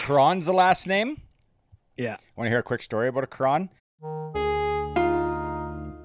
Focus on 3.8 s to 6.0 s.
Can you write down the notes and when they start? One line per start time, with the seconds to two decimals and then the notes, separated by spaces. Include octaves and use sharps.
4.01 D#3
4.35 D2 G#4
4.96 D#4 F4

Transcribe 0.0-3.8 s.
Cron's the last name. Yeah. Want to hear a quick story about a Cron?